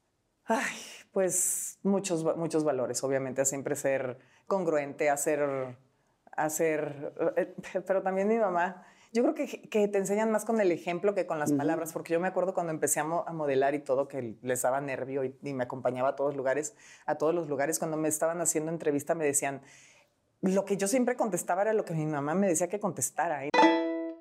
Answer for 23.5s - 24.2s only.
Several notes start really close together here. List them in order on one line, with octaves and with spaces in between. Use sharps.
B4 A5 E4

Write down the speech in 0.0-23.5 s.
Ay, pues muchos, muchos valores, obviamente, a siempre ser congruente, a ser, eh, pero también mi mamá, yo creo que, que te enseñan más con el ejemplo que con las palabras, porque yo me acuerdo cuando empecé a, mo- a modelar y todo, que les daba nervio y, y me acompañaba a todos lugares, a todos los lugares, cuando me estaban haciendo entrevista me decían, lo que yo siempre contestaba era lo que mi mamá me decía que contestara y